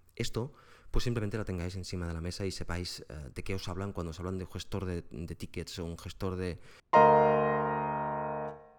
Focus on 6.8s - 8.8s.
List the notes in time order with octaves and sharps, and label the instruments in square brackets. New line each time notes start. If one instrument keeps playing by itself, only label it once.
[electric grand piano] D2 A#4 D#5 F5 A#5 C6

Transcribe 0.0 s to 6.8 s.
esto, pues simplemente la tengáis encima de la mesa y sepáis eh, de qué os hablan cuando os hablan de gestor de, tickets o un gestor de,